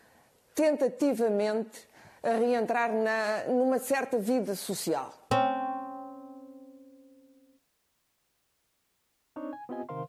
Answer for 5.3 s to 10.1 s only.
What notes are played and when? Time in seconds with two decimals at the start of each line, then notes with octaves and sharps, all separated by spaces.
5.31 C4 C#4
9.36 C4 D4 D#4 C#5
9.53 G#5
9.69 B3 C4 F4 G4 D#5 G#5
9.89 C3 D#3 A#4 C5 F5 C6